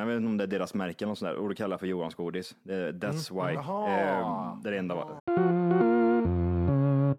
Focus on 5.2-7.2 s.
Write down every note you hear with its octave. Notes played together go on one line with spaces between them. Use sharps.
F4
F3 F#4
F#4
A#3 F4
F2
C#3